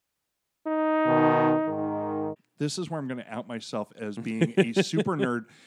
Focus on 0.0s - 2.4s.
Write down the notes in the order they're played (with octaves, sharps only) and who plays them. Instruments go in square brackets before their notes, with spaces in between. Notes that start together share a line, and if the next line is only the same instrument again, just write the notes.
[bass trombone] D#4
[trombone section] B2 D#3
G#2 D#3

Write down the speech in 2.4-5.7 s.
this is where I'm going to out myself as being a super nerd.